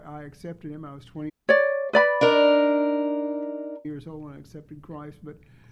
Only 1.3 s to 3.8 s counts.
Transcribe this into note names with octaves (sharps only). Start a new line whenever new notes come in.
C#5 D5
B4 D5 B5
D4 D#4 A#4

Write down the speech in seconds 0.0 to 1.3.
I accepted Him. I was 20